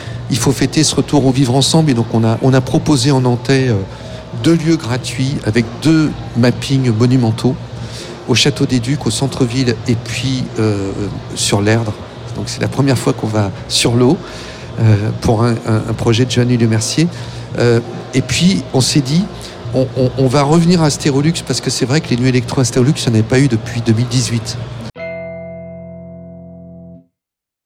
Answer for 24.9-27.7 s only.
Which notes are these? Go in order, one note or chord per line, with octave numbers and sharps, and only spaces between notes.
F2 C3 B4 E5 C7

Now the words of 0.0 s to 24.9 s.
il faut fêter ce retour au vivre ensemble et donc on a, proposé en Nantais euh, deux lieux gratuits avec deux mappings monumentaux au Château des Ducs, au centre-ville et puis euh, sur l'Erdre. Donc c'est la première fois qu'on va sur l'eau euh, pour un, projet de Joanny Le Mercier. Et puis on s'est dit, on, va revenir à Astérolux parce que c'est vrai que les nuits électro Astérolux, il n'y en avait pas eu depuis 2018,